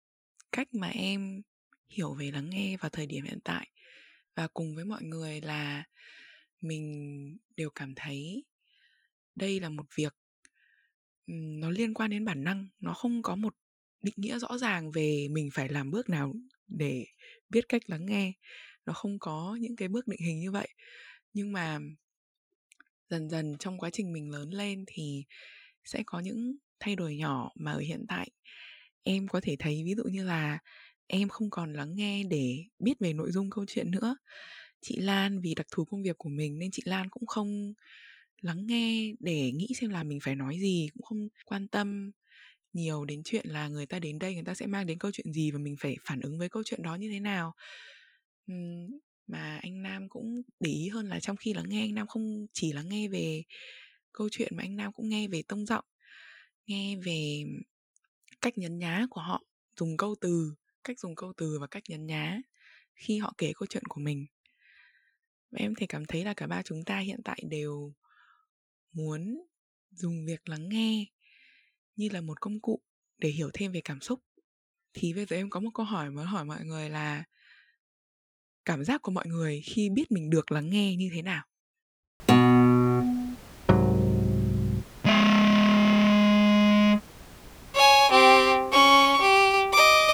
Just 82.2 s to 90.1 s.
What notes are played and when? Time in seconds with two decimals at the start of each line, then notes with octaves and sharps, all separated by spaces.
82.29 B2
83.69 C2 G#2 F#3
85.06 G#3 E5
87.75 C#5 G#5
88.11 C4 G4
88.72 C#4 C#6
89.21 G4
89.72 D#5 D6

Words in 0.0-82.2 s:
cách mà em hiểu về lắng nghe vào thời điểm hiện tại và cùng với mọi người là mình đều cảm thấy đây là một việc nó liên quan đến bản năng, nó không có một định nghĩa rõ ràng về mình phải làm bước nào để biết cách lắng nghe. Nó không có những cái bước định hình như vậy. Nhưng mà dần dần trong quá trình mình lớn lên thì sẽ có những thay đổi nhỏ mà ở hiện tại em có thể thấy. Ví dụ như là em không còn lắng nghe để biết về nội dung câu chuyện nữa chị lan vì đặc thù công việc của mình nên chị lan cũng không lắng nghe để nghĩ xem là mình phải nói gì cũng không quan tâm nhiều đến chuyện là người ta đến đây người ta sẽ mang đến câu chuyện gì và mình phải phản ứng với câu chuyện đó như thế nào. Uhm, mà anh Nam cũng để ý hơn là trong khi lắng nghe anh Nam không chỉ lắng nghe về câu chuyện mà anh Nam cũng nghe về tông giọng nghe về cách nhấn nhá của họ dùng câu từ cách dùng câu từ và cách nhấn nhá khi họ kể câu chuyện của mình em thì cảm thấy là cả ba chúng ta hiện tại đều muốn dùng việc lắng nghe như là một công cụ để hiểu thêm về cảm xúc. Thì bây giờ em có một câu hỏi muốn hỏi mọi người là cảm giác của mọi người khi biết mình được lắng nghe như thế nào?